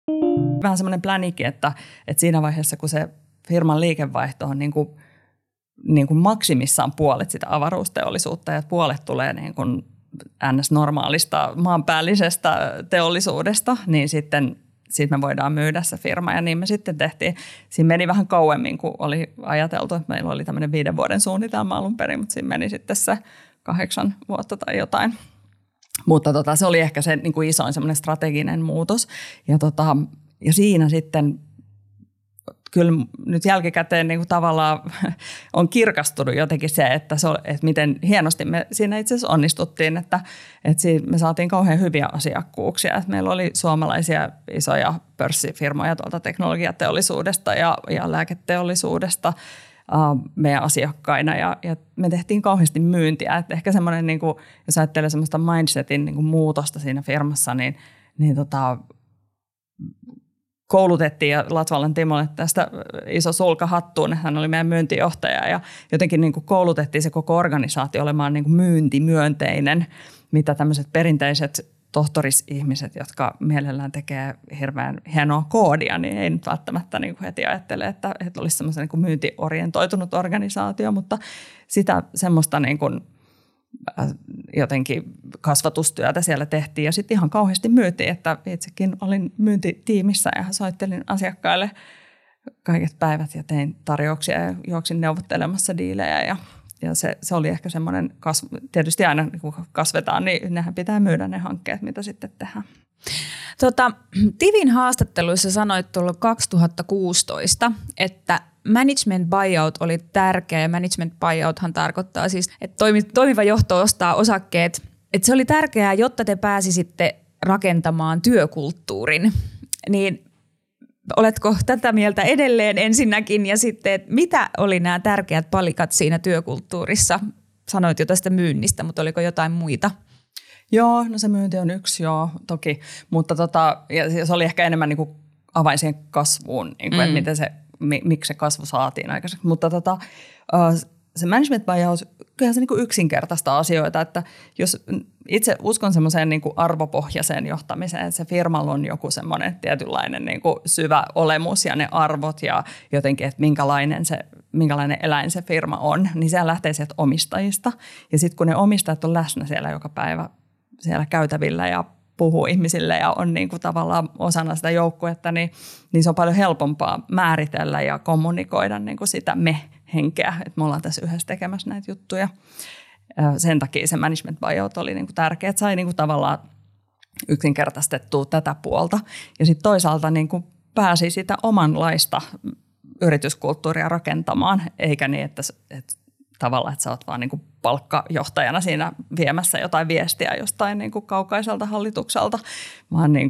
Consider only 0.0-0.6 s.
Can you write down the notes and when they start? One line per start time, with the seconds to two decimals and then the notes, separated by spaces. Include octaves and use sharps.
0.08 D#4
0.22 D4 F4
0.37 C3 D#3